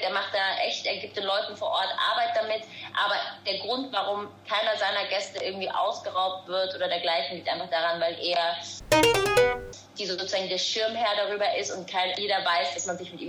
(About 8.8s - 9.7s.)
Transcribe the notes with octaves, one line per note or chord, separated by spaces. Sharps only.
D#4
A#4
G4
G#4
B3